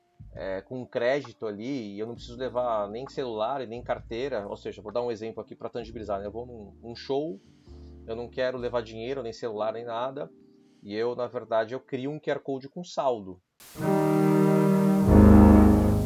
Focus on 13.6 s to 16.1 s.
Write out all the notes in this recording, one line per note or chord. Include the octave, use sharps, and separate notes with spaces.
D#3 G3
G#1 D#2 G#2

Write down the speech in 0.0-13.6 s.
é, com crédito ali e eu não preciso levar nem celular e nem carteira. Ou seja, vou dar um exemplo aqui para tangibilizar. Né? Eu vou num, num, show, eu não quero levar dinheiro, nem celular, nem nada. E eu, na verdade, eu crio um QR Code com saldo.